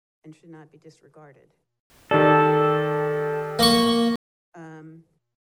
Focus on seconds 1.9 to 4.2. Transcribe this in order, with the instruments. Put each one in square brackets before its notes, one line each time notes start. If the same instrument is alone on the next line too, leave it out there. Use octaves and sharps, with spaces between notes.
[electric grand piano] D#3 G4 D5 [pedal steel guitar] A4
[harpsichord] A#3 C#6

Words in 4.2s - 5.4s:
Um,